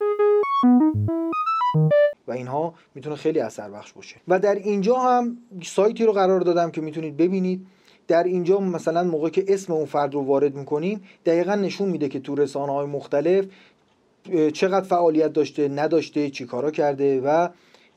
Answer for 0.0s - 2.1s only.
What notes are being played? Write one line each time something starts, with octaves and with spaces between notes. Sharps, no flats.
G#4
G#4
C#6
B3
D#4
G#2
E4
D#6
E6
B5
D#3
D5